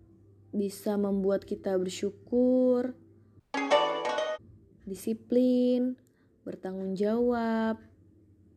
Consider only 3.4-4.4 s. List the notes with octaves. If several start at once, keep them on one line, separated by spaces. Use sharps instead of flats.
C#4 G#4
E3 F#4 A4 D5
B2 F#4
D#5